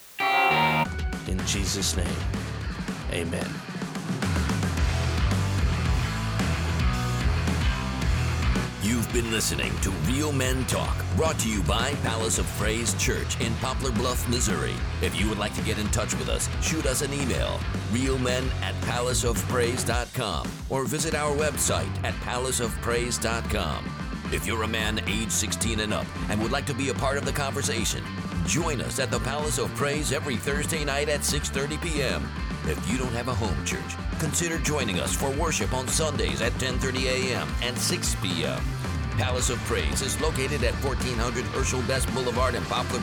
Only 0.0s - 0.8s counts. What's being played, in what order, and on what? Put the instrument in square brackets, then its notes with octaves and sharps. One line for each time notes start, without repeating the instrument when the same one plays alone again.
[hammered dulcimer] C#3 E5 C#6 [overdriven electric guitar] G4
[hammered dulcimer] F3 F#3
[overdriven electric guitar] D#2 A#4